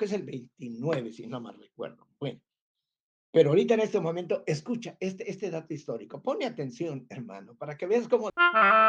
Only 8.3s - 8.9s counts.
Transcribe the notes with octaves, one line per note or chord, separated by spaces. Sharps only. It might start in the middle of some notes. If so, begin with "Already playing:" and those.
F4
A3
G3
A3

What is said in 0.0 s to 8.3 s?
que es el 29, si no me recuerdo. Bueno, pero ahorita en este momento, escucha este, este dato histórico. Pone atención, hermano, para que veas cómo